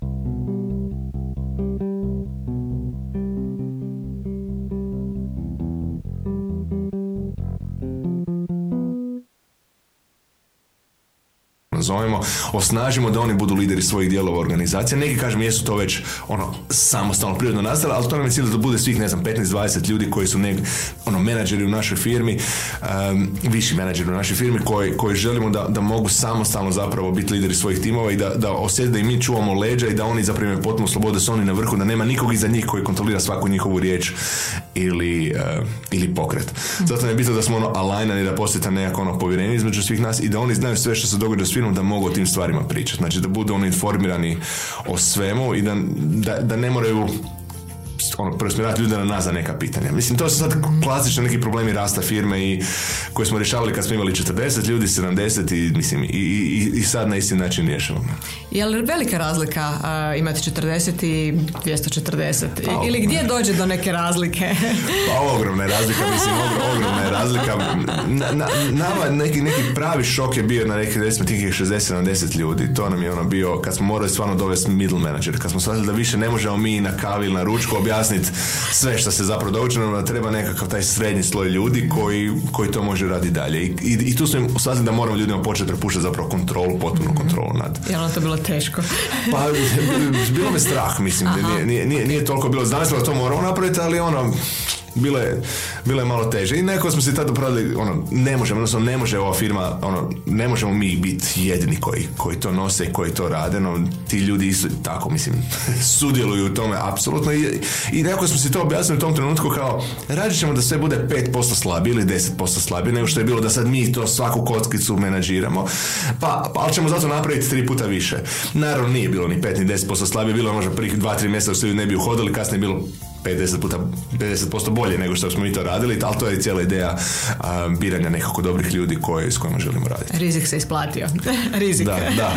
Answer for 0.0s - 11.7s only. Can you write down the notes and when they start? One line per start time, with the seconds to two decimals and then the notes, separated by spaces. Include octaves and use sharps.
0.02 C2
0.25 B2
0.47 G3
0.70 C2
0.91 C2
1.14 C2
1.37 C2
1.59 G3
1.80 G3
2.03 C2
2.25 C2
2.48 B2
2.71 C2
2.93 C2
3.15 G3
3.37 C3
3.59 C3
3.82 G3
4.04 C2
4.25 G3
4.48 C2
4.71 G3
4.92 C2
5.15 C2
5.37 E2
5.60 E2
5.82 F1
6.05 F1
6.26 G3
6.49 E2
6.71 G3
6.93 G3
7.16 F1
7.38 F1
7.60 F1
7.82 C3
8.04 F3
8.27 F3
8.49 F3
8.72 B3